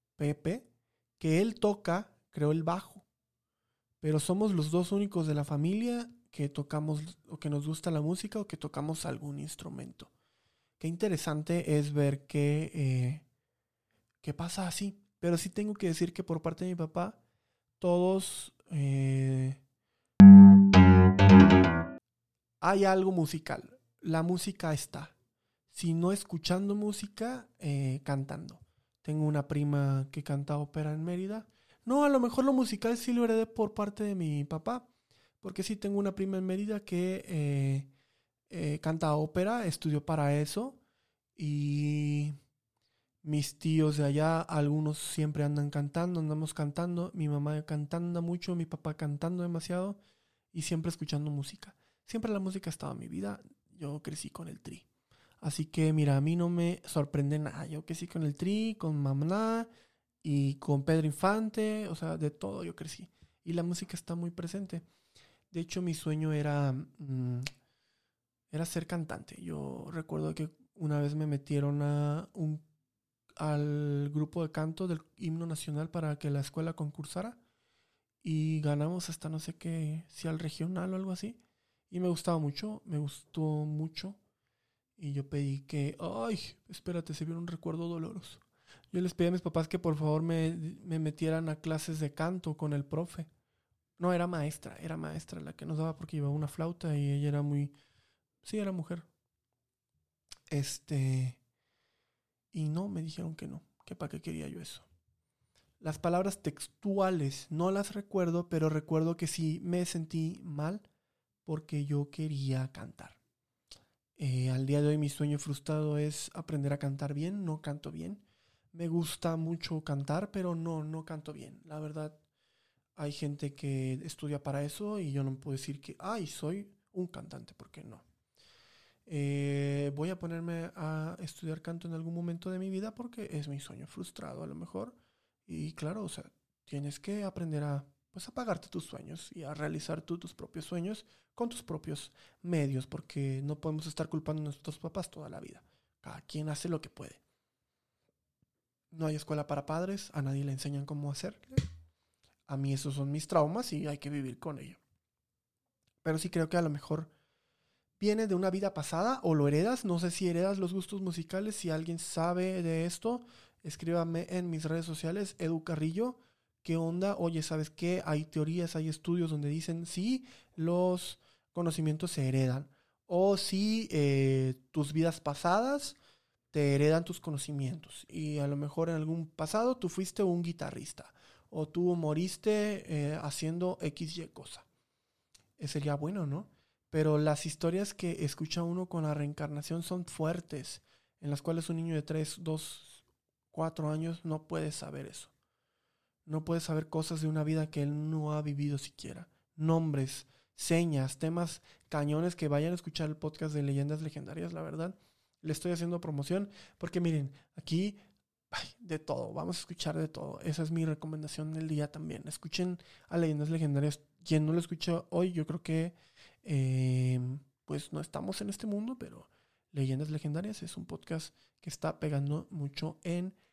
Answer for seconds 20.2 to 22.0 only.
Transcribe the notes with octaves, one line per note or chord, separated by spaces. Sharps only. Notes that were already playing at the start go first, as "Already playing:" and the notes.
Already playing: G2
F#2
G2
F#2
E2
F#2
E2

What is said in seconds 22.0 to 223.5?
hay algo musical. La música está. Si no escuchando música, eh, cantando. Tengo una prima que canta ópera en Mérida. No, a lo mejor lo musical sí lo heredé por parte de mi papá, porque sí tengo una prima en Mérida que eh, eh, canta ópera, estudió para eso y mis tíos de allá, algunos siempre andan cantando, andamos cantando, mi mamá cantando mucho, mi papá cantando demasiado y siempre escuchando música. Siempre la música ha estado en mi vida, yo crecí con el tri. Así que mira, a mí no me sorprende nada, yo crecí con el tri, con mamá y con Pedro Infante, o sea, de todo yo crecí. Y la música está muy presente. De hecho, mi sueño era, mm, era ser cantante. Yo recuerdo que una vez me metieron a un, al grupo de canto del himno nacional para que la escuela concursara y ganamos hasta no sé qué, si al regional o algo así. Y me gustaba mucho, me gustó mucho. Y yo pedí que, ay, espérate, se vio un recuerdo doloroso. Yo les pedí a mis papás que por favor me, me metieran a clases de canto con el profe. No, era maestra, era maestra la que nos daba porque llevaba una flauta y ella era muy... Sí, era mujer. Este... Y no, me dijeron que no, que para qué quería yo eso. Las palabras textuales no las recuerdo, pero recuerdo que sí me sentí mal porque yo quería cantar. Eh, al día de hoy mi sueño frustrado es aprender a cantar bien, no canto bien. Me gusta mucho cantar, pero no, no canto bien. La verdad, hay gente que estudia para eso y yo no puedo decir que, ay, soy un cantante, porque no. Eh, voy a ponerme a estudiar canto en algún momento de mi vida porque es mi sueño frustrado a lo mejor. Y claro, o sea, tienes que aprender a, pues, a pagarte tus sueños y a realizar tú tus propios sueños con tus propios medios, porque no podemos estar culpando a nuestros papás toda la vida. Cada quien hace lo que puede. No hay escuela para padres, a nadie le enseñan cómo hacer. A mí esos son mis traumas y hay que vivir con ello. Pero sí creo que a lo mejor viene de una vida pasada o lo heredas. No sé si heredas los gustos musicales. Si alguien sabe de esto, escríbame en mis redes sociales, Edu Carrillo. ¿Qué onda? Oye, ¿sabes qué? Hay teorías, hay estudios donde dicen sí, los conocimientos se heredan. O si eh, tus vidas pasadas te heredan tus conocimientos. Y a lo mejor en algún pasado tú fuiste un guitarrista o tú moriste eh, haciendo XY cosa. Eh, sería bueno, ¿no? Pero las historias que escucha uno con la reencarnación son fuertes, en las cuales un niño de 3, 2, 4 años no puede saber eso. No puede saber cosas de una vida que él no ha vivido siquiera. Nombres, señas, temas cañones que vayan a escuchar el podcast de leyendas legendarias, la verdad. Le estoy haciendo promoción porque miren, aquí de todo, vamos a escuchar de todo. Esa es mi recomendación del día también. Escuchen a Leyendas Legendarias. Quien no lo escucha hoy, yo creo que em, pues no estamos en este mundo, pero Leyendas Legendarias es un podcast que está pegando mucho en